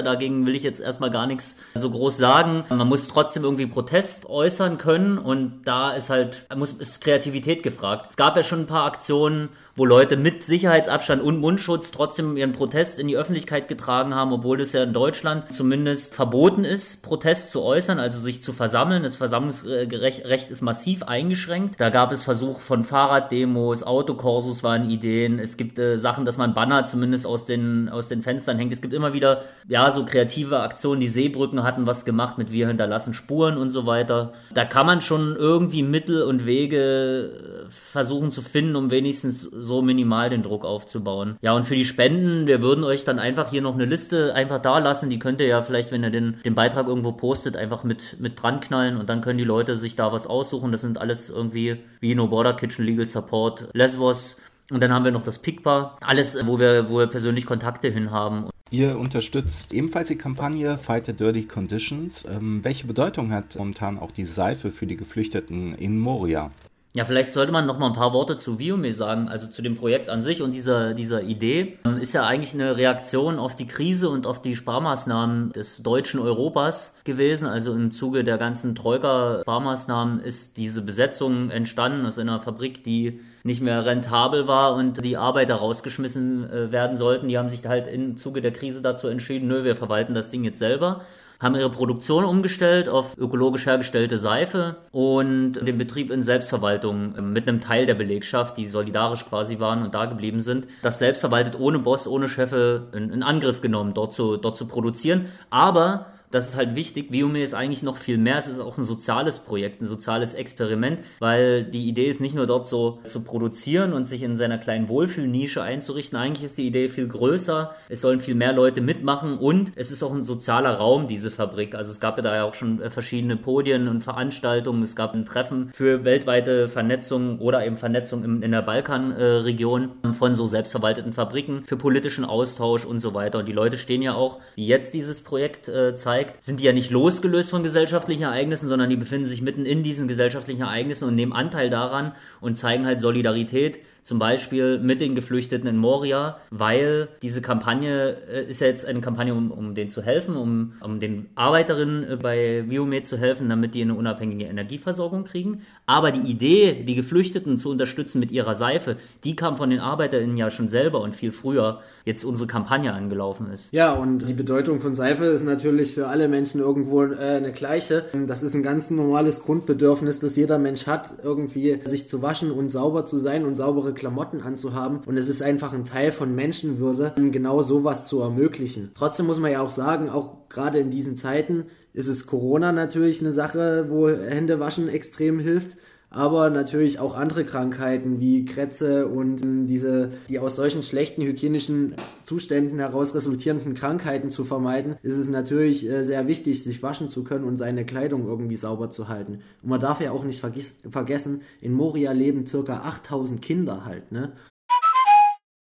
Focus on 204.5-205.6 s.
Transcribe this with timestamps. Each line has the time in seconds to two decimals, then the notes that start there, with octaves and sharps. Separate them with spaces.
204.70 B5
204.82 E6
204.94 C6
205.06 G#5